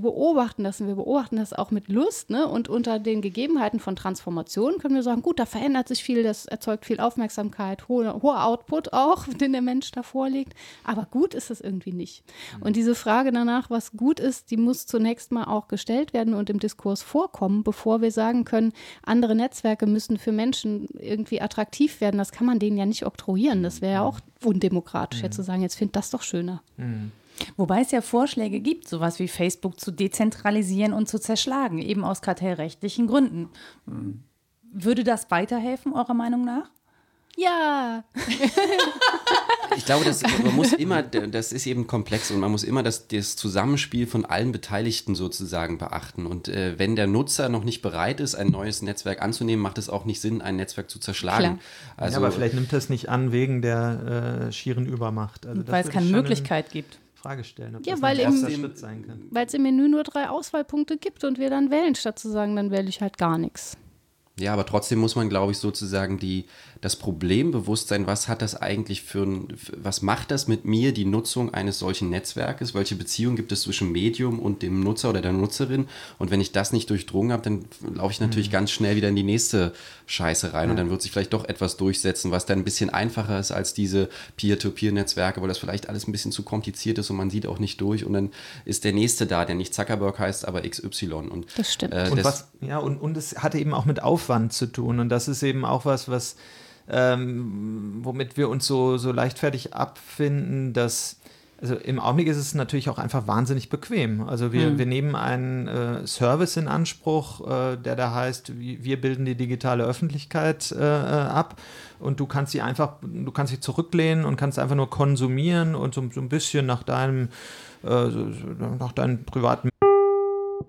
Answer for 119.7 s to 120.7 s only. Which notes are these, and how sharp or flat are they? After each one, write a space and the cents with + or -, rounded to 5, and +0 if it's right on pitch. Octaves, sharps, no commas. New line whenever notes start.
G4 +30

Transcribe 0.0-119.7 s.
beobachten das und wir beobachten das auch mit Lust. Ne? Und unter den Gegebenheiten von Transformation können wir sagen, gut, da verändert sich viel, das erzeugt viel Aufmerksamkeit, hoher, hoher Output auch, den der Mensch da vorlegt. Aber gut ist es irgendwie nicht. Und diese Frage danach, was gut ist, die muss zunächst mal auch gestellt werden und im Diskurs vorkommen, bevor wir sagen können, andere Netzwerke müssen für Menschen irgendwie attraktiv werden. Das kann man denen ja nicht oktroyieren. Das wäre ja auch undemokratisch, mhm. jetzt zu sagen, jetzt find das doch schöner. Mhm. Wobei es ja Vorschläge gibt, sowas wie Facebook zu dezentralisieren und zu zerschlagen, eben aus kartellrechtlichen Gründen. Mhm. Würde das weiterhelfen, eurer Meinung nach? Ja. ich glaube, das, man muss immer, das ist eben komplex und man muss immer das, das Zusammenspiel von allen Beteiligten sozusagen beachten. Und äh, wenn der Nutzer noch nicht bereit ist, ein neues Netzwerk anzunehmen, macht es auch nicht Sinn, ein Netzwerk zu zerschlagen. Also, ja, aber vielleicht nimmt das nicht an wegen der äh, schieren Übermacht. Also weil es keine Möglichkeit gibt. Frage stellen, ob ja, das weil ein erster Schritt sein kann. Weil es im Menü nur drei Auswahlpunkte gibt und wir dann wählen, statt zu sagen, dann wähle ich halt gar nichts. Ja, aber trotzdem muss man, glaube ich, sozusagen die, das Problembewusstsein, was hat das eigentlich für ein, was macht das mit mir, die Nutzung eines solchen Netzwerkes? Welche Beziehung gibt es zwischen Medium und dem Nutzer oder der Nutzerin? Und wenn ich das nicht durchdrungen habe, dann laufe ich natürlich mhm. ganz schnell wieder in die nächste Scheiße rein. Ja. Und dann wird sich vielleicht doch etwas durchsetzen, was dann ein bisschen einfacher ist als diese Peer-to-Peer-Netzwerke, weil das vielleicht alles ein bisschen zu kompliziert ist und man sieht auch nicht durch. Und dann ist der nächste da, der nicht Zuckerberg heißt, aber XY. Und, das stimmt. Äh, und, das, was, ja, und, und es hatte eben auch mit Auf Aufwand zu tun. Und das ist eben auch was, was ähm, womit wir uns so, so leichtfertig abfinden, dass also im Augenblick ist es natürlich auch einfach wahnsinnig bequem. Also wir, mhm. wir nehmen einen äh, Service in Anspruch, äh, der da heißt, wir bilden die digitale Öffentlichkeit äh, äh, ab und du kannst sie einfach, du kannst sie zurücklehnen und kannst einfach nur konsumieren und so, so ein bisschen nach deinem äh, nach deinen privaten